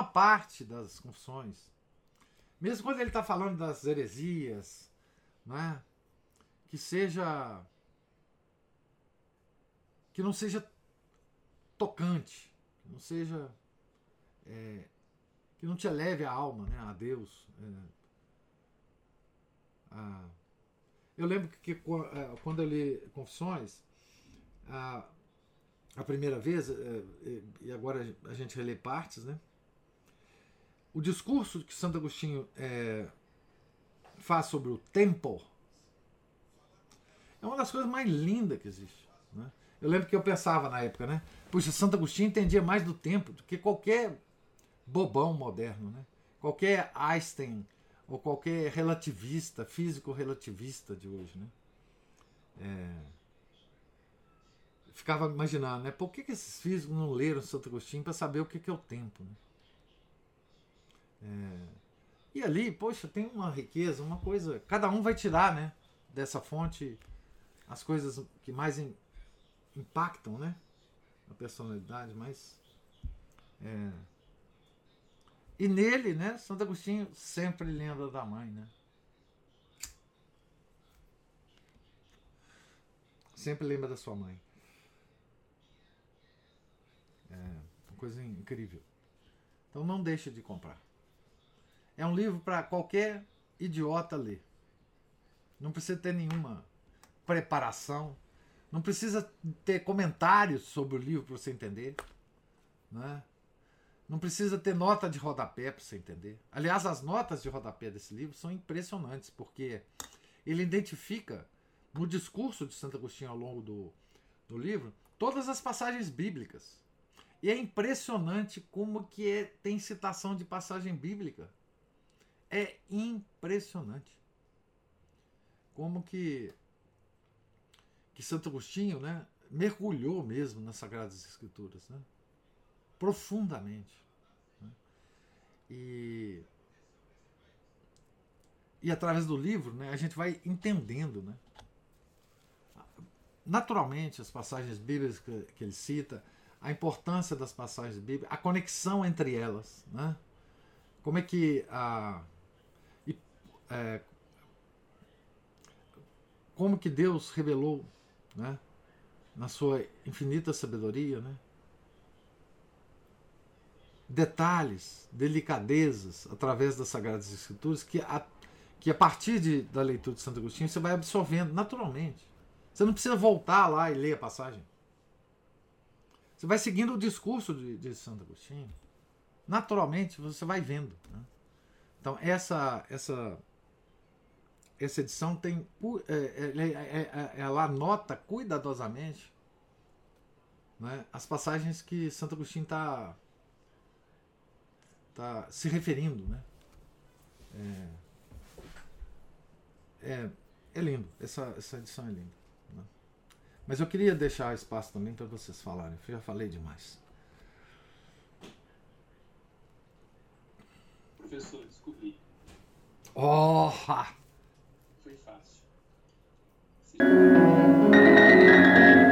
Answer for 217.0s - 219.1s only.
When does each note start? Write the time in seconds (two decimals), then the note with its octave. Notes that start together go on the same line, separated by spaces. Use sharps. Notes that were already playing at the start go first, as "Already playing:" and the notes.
Already playing: C#4 E4 F#6 G#6 A#6 B6
217.10 F#3
217.35 E3
217.58 C#4
217.81 G#3
217.93 A#6
218.05 E4 B6
218.17 A#6
218.29 F#3 B6
218.41 B6
218.48 G#6
218.52 C#4 A#6
218.65 G#6
218.75 A#3 G#6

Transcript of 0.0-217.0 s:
parte das confissões mesmo quando ele está falando das heresias, né? que seja. que não seja tocante, que não seja. É, que não te eleve a alma né, a Deus. É, a, eu lembro que, que é, quando eu li Confissões, a, a primeira vez, é, e agora a gente relê partes, né? o discurso que Santo Agostinho é, faz sobre o tempo é uma das coisas mais lindas que existe. Né? Eu lembro que eu pensava na época, né? Puxa, Santo Agostinho entendia mais do tempo do que qualquer bobão moderno, né? Qualquer Einstein ou qualquer relativista, físico relativista de hoje, né? É... Ficava imaginando, né? Por que, que esses físicos não leram Santo Agostinho para saber o que, que é o tempo, né? É, e ali, poxa, tem uma riqueza, uma coisa. Cada um vai tirar, né? Dessa fonte as coisas que mais in, impactam, né? A personalidade, mas. É, e nele, né? Santo Agostinho sempre lembra da mãe, né? Sempre lembra da sua mãe. É uma coisa incrível. Então não deixe de comprar. É um livro para qualquer idiota ler. Não precisa ter nenhuma preparação. Não precisa ter comentários sobre o livro para você entender. Né? Não precisa ter nota de rodapé para você entender. Aliás, as notas de rodapé desse livro são impressionantes, porque ele identifica no discurso de Santo Agostinho ao longo do, do livro todas as passagens bíblicas. E é impressionante como que é, tem citação de passagem bíblica é impressionante. Como que, que Santo Agostinho né, mergulhou mesmo nas Sagradas Escrituras. Né? Profundamente. Né? E, e através do livro né, a gente vai entendendo. Né? Naturalmente, as passagens bíblicas que, que ele cita, a importância das passagens bíblicas, a conexão entre elas. Né? Como é que a é, como que Deus revelou, né, na sua infinita sabedoria, né, detalhes, delicadezas através das Sagradas Escrituras que a, que a partir de, da leitura de Santo Agostinho você vai absorvendo naturalmente. Você não precisa voltar lá e ler a passagem. Você vai seguindo o discurso de, de Santo Agostinho. Naturalmente você vai vendo. Né? Então essa essa essa edição tem é é, é, ela anota cuidadosamente né, as passagens que Santo Agostinho está tá se referindo. Né? É, é, é, lindo, essa, essa edição é linda. Né? Mas eu queria deixar espaço também para vocês falarem, eu já falei demais. Professor, descobri. Oh! foi fácil. Se